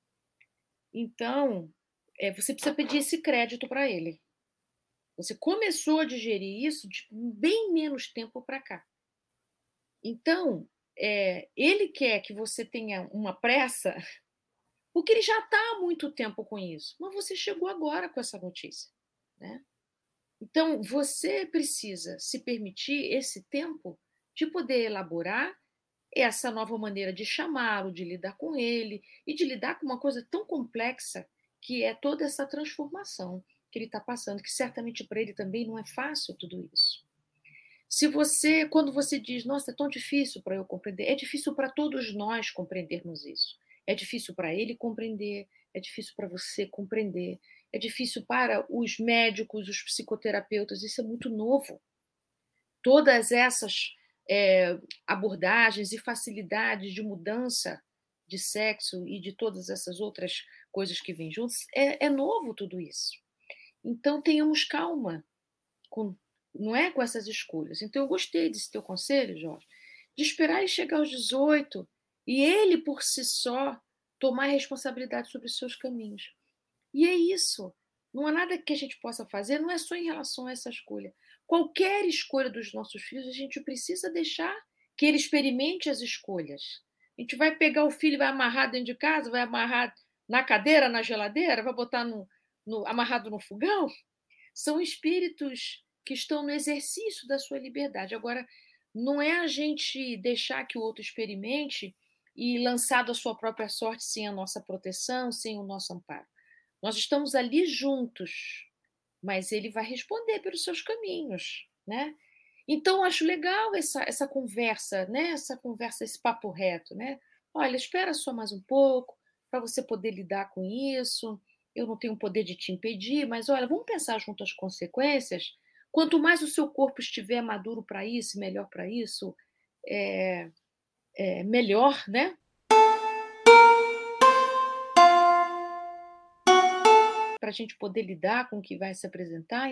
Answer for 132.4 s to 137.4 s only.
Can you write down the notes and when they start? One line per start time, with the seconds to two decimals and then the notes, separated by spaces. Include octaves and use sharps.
132.71 A4
133.46 A#4
134.21 C5
134.97 F4
136.47 F#4
136.85 A4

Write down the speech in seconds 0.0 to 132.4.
Então, é, você precisa pedir esse crédito para ele. Você começou a digerir isso de bem menos tempo para cá. Então, é, ele quer que você tenha uma pressa, porque ele já está há muito tempo com isso, mas você chegou agora com essa notícia. Né? Então, você precisa se permitir esse tempo de poder elaborar essa nova maneira de chamá-lo, de lidar com ele e de lidar com uma coisa tão complexa que é toda essa transformação que ele está passando, que certamente para ele também não é fácil tudo isso. Se você, quando você diz, nossa, é tão difícil para eu compreender, é difícil para todos nós compreendermos isso. É difícil para ele compreender, é difícil para você compreender, é difícil para os médicos, os psicoterapeutas, isso é muito novo. Todas essas é, abordagens e facilidades de mudança de sexo e de todas essas outras coisas que vêm juntos, é, é novo tudo isso. Então tenhamos calma, com, não é com essas escolhas. Então eu gostei desse teu conselho, Jorge, de esperar ele chegar aos 18 e ele por si só tomar responsabilidade sobre os seus caminhos. E é isso. Não há nada que a gente possa fazer, não é só em relação a essa escolha. Qualquer escolha dos nossos filhos, a gente precisa deixar que ele experimente as escolhas. A gente vai pegar o filho, vai amarrar dentro de casa, vai amarrar na cadeira, na geladeira, vai botar no, no, amarrado no fogão. São espíritos que estão no exercício da sua liberdade. Agora, não é a gente deixar que o outro experimente e lançado à sua própria sorte sem a nossa proteção, sem o nosso amparo. Nós estamos ali juntos, mas ele vai responder pelos seus caminhos, né? Então acho legal essa, essa conversa, né? Essa conversa, esse papo reto, né? Olha, espera só mais um pouco para você poder lidar com isso. Eu não tenho poder de te impedir, mas olha, vamos pensar junto as consequências. Quanto mais o seu corpo estiver maduro para isso, melhor para isso, é, é, melhor, né?